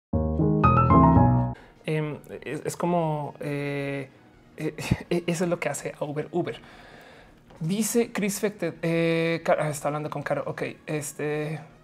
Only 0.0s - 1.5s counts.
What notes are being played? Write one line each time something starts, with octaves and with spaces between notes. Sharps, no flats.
D#2
D#3 G#3
E1 D#6
E6
D2 C3 E3 C6
A#5
B1 G#5